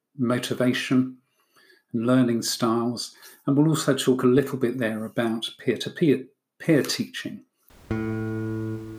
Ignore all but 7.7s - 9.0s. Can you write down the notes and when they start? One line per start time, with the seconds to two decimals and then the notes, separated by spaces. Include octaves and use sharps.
7.91 A2